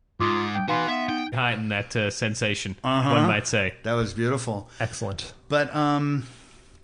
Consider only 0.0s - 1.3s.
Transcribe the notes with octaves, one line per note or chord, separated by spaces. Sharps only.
G#2 F4 D6 D#6
G5
E3 D#4 F#4 F5 B5 C6
B3 E5
D#4 G5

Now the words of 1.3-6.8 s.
heighten that uh, sensation, Uh-huh. one might say. That was beautiful. Excellent. But um,